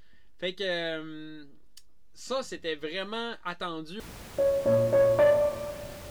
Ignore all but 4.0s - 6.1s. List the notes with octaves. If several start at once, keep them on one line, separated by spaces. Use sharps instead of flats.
C#5
A#2 C#5
C#5
D5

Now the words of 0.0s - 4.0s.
Fait que euh, ça, c'était vraiment attendu.